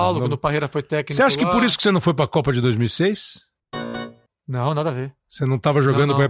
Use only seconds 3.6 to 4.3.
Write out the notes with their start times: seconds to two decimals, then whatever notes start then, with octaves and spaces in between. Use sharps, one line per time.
3.73 A#1 F#4
3.94 F#4